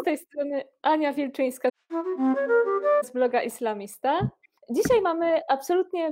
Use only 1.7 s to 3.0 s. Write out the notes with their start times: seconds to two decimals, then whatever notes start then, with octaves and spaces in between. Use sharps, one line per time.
1.91 E4
2.04 F#4
2.17 C4
2.35 C#5
2.48 A#4
2.65 G4
2.82 D5